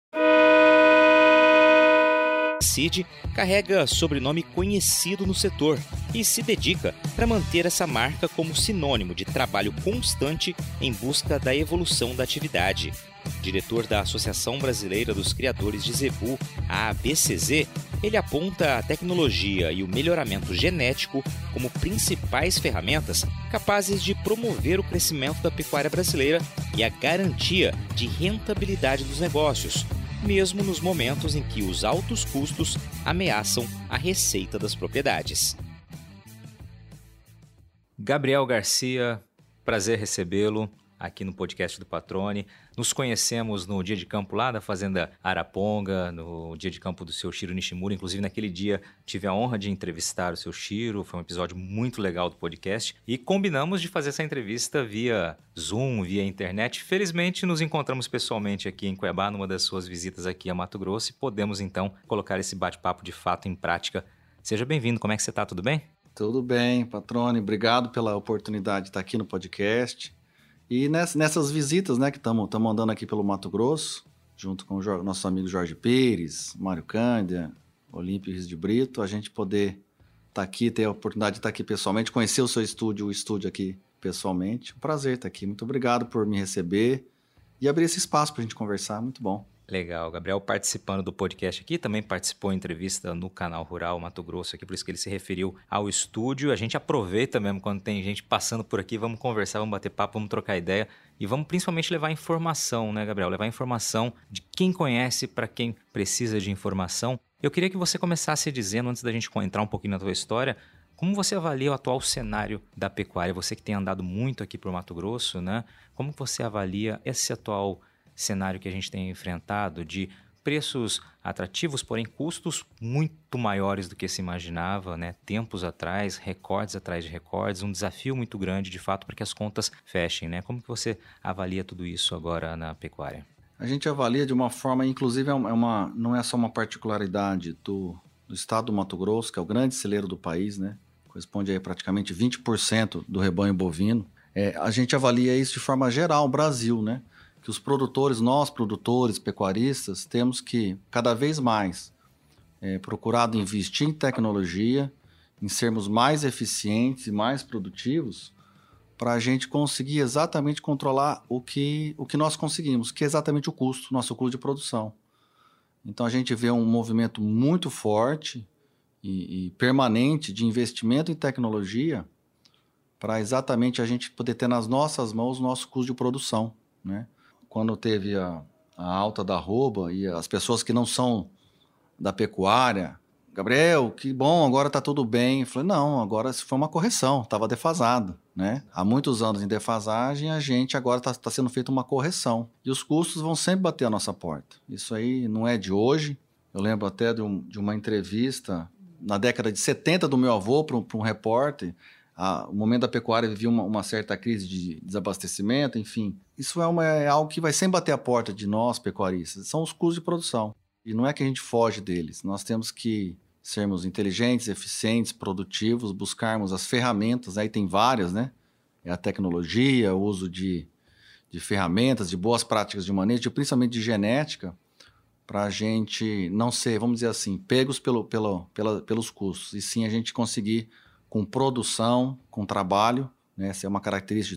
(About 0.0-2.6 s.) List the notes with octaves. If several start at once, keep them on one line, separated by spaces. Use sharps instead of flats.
D#4 B4